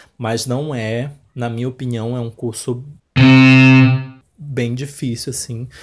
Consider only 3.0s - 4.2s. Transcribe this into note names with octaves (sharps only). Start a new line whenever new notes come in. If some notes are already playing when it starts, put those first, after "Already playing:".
C3